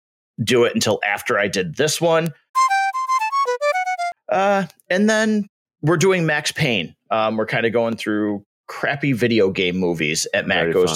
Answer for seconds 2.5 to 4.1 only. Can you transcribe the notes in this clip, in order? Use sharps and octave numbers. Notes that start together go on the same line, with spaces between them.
C6
G5
C6
C6
A5
C#6
B4
D5
F#5
F#5
F5